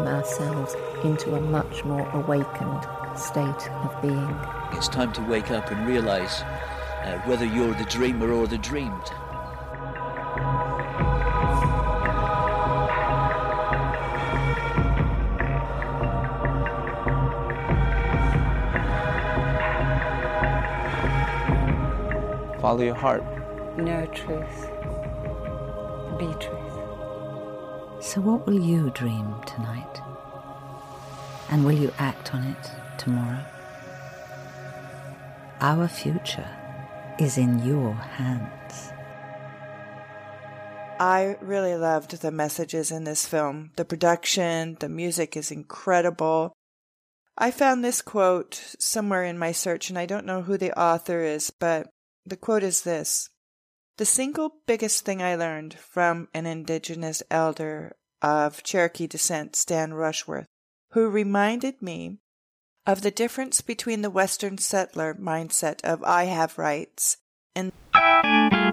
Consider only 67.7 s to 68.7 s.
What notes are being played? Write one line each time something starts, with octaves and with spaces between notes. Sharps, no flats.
E4 E5 G5 G#5 E6
A3 D4 D5 G#5
G3 A3 F4 G#4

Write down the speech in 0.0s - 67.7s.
ourselves into a much more awakened state of being. It's time to wake up and realize uh, whether you're the dreamer or the dreamed. Follow your heart. Know truth So, what will you dream tonight? And will you act on it tomorrow? Our future is in your hands. I really loved the messages in this film. The production, the music is incredible. I found this quote somewhere in my search, and I don't know who the author is, but The quote is this The single biggest thing I learned from an indigenous elder of Cherokee descent, Stan Rushworth, who reminded me of the difference between the Western settler mindset of I have rights and